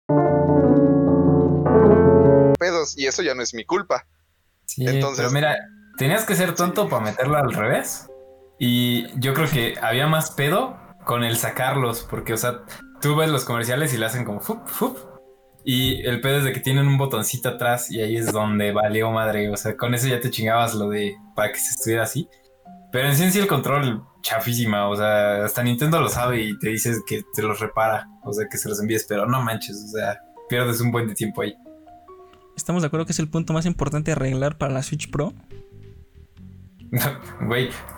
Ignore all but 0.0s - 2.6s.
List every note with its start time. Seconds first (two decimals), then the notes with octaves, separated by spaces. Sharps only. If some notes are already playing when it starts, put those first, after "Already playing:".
0.09 D3 D4
0.17 F4
0.25 F2 D4
0.48 D3 D4
0.56 C#4
0.63 B3
0.68 F2 C#4
0.87 D3
1.07 F2
1.27 D3
1.46 D3
1.66 F2 B3
1.74 A3
1.82 F2 G#3
1.91 A3
2.05 C#3
2.24 C#3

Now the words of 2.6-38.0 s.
pedos. Y eso ya no es mi culpa. Sí, Entonces- pero mira, tenías que ser tonto para meterla al revés. Y yo creo que había más pedo con el sacarlos, porque, o sea, tú ves los comerciales y le hacen como fup, fup. Y el pedo es de que tienen un botoncito atrás y ahí es donde valió madre. O sea, con eso ya te chingabas lo de para que se estuviera así. Pero en sí en sí el control chafísima. O sea, hasta Nintendo lo sabe y te dices que te los repara. O sea, que se los envíes, pero no manches. O sea, pierdes un buen de tiempo ahí. Estamos de acuerdo que es el punto más importante a arreglar para la Switch Pro. Güey,